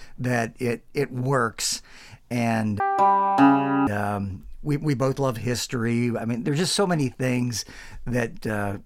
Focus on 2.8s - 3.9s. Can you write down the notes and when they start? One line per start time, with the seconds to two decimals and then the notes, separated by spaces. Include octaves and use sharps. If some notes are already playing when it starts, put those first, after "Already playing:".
Already playing: G4
2.98 G3
3.38 C#3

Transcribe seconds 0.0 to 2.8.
that it it works, and